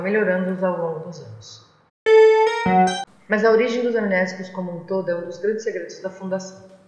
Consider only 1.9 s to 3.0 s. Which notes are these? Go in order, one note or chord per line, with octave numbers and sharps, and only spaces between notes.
A4
A4
A#4
F#3
G5